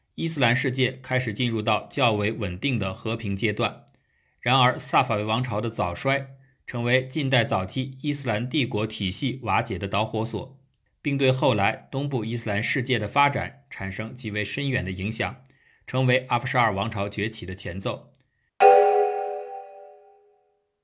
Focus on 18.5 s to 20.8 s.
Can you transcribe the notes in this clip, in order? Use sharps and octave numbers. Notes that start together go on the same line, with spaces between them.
G#4 B4 D5 F#5 G5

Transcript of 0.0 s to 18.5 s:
伊斯兰世界开始进入到较为稳定的和平阶段。然而，萨法维王朝的早衰成为近代早期伊斯兰帝国体系瓦解的导火索，并对后来东部伊斯兰世界的发展产生极为深远的影响，成为阿夫沙尔王朝崛起的前奏。